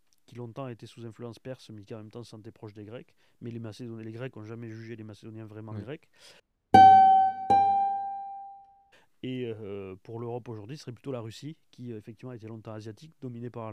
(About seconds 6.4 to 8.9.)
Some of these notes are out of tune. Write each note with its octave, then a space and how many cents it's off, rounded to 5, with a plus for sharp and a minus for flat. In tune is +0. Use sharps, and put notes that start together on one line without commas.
G5 -35
G5 +15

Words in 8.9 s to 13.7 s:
Et pour l'Europe aujourd'hui, ce serait plutôt la Russie, qui effectivement était longtemps asiatique, dominée par